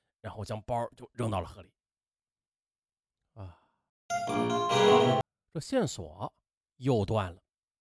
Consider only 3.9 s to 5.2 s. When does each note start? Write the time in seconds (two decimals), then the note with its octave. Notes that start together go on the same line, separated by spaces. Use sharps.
4.10 F5
4.28 A#1 D6
4.50 F4
4.69 G3 A#3 D#4 G4 G#4 B4
4.85 B2 D#3 G#3 A3 B3
4.97 A2 C3